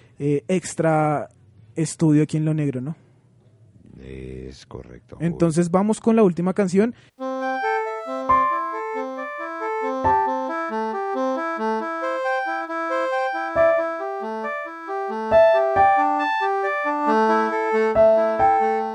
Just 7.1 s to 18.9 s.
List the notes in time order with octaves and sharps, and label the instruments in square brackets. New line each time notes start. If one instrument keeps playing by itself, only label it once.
[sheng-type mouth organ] C4
G5
A4
E5
C4
[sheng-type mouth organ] D5 [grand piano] C6
[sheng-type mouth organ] E4
A4
C4
D5
E4
A4
C4
[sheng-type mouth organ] G4 [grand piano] A5
[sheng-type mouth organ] C4
E4
A3
G4
C4
E4
A3
E4
C5
G5
E4
E4
C5
G5
E4
[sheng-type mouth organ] D5 [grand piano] E5
[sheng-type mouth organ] E4
G4
A3
D5
E4
G4
A3
[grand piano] E5 [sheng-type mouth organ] A5
[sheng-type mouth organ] G4
[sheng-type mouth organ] D5 [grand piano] G5
[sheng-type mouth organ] D4
A5
G4
D5
D4
A3
E4
A4
A3
[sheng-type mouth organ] A3 [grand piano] E5
[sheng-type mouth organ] E4
[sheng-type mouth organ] A4 [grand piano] G5
[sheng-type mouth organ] A3